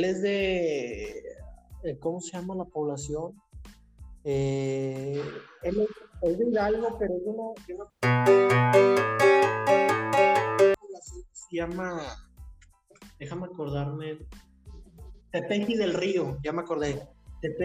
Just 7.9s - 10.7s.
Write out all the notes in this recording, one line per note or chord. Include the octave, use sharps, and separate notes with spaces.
B2
G3 B3
B2
G3 B3
A2
G3 C#4
A2
G3 C#4
A2
G3 C#4
A2
G3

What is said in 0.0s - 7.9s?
es de, eh, ¿cómo se llama la población? Eh, él es, de Hidalgo, pero es de una,